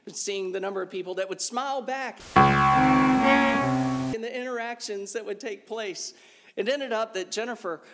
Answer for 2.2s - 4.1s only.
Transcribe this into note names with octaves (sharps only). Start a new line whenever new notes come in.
C#2
D#3 C4
A#3 C#4
C3